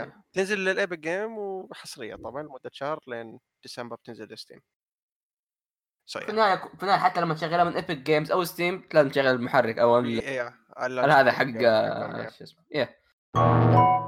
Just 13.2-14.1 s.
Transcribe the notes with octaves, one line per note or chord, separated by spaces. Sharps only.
E2 A#2 D#3 C#6 D6
C#5 F#5 B5